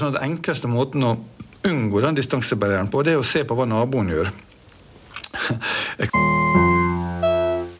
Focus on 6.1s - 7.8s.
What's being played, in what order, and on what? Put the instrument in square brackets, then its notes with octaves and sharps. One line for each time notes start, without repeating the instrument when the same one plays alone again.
[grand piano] D#1 [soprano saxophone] C6
[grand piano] F2
[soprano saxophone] E5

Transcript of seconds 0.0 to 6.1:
sånn at Den enkleste måten å unngå den distansebarrieren på, det er å se på hva naboen gjør. Jeg